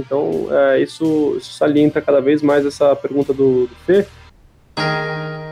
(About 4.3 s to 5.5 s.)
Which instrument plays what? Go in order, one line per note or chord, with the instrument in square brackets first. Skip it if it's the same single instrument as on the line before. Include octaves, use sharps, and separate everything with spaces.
[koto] D#3 G5 [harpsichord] G#4 A#4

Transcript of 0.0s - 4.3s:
Então é, isso, isso, salienta cada vez mais essa pergunta do, do Fê.